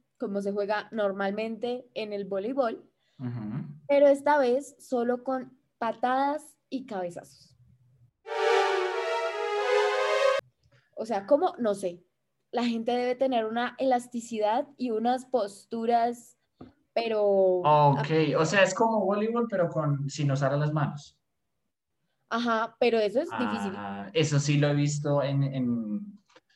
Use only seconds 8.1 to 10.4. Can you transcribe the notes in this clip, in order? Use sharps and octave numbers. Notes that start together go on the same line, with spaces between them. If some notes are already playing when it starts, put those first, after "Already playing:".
G4 A4 A#4 D5 F#5 G#5
F#4
A#4 E5
G#4
G#4 B4 C5 F#5 A5
C5 C#5 D#5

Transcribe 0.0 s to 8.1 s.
como se juega normalmente en el voleibol, pero esta vez solo con patadas y cabezazos.